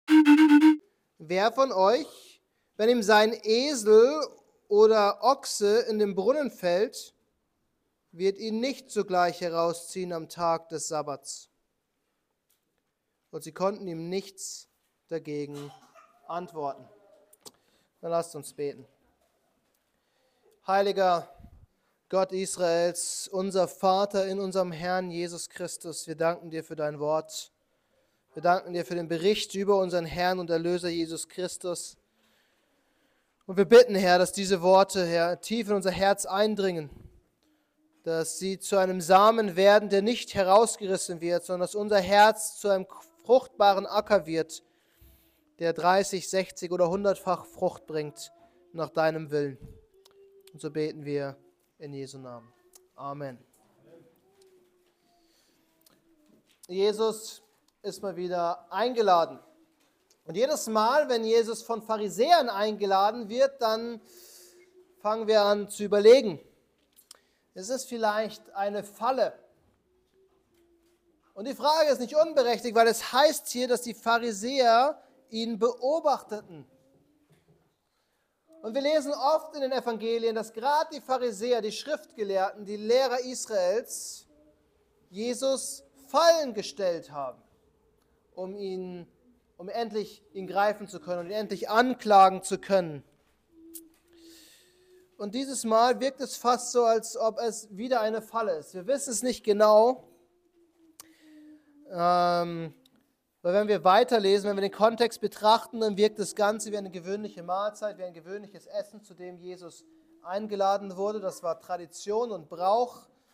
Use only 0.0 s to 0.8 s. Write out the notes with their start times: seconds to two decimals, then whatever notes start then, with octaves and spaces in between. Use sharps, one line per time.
0.09 D#4
0.26 D4
0.37 D#4
0.48 D4
0.61 D#4